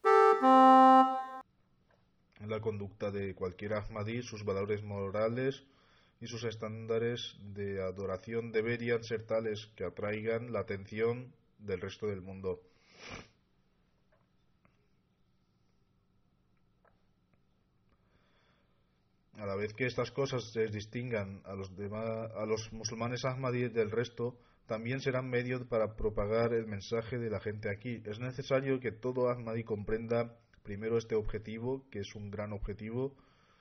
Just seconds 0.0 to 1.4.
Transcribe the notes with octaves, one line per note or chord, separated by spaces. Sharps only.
G4 A4
C4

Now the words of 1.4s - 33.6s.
La conducta de cualquier Ahmadi, sus valores morales y sus estándares de adoración deberían ser tales que atraigan la atención del resto del mundo. A la vez que estas cosas se distingan a los, demás, a los musulmanes ahmadíes del resto, también serán medios para propagar el mensaje de la gente aquí. Es necesario que todo ahmadí comprenda primero este objetivo, que es un gran objetivo,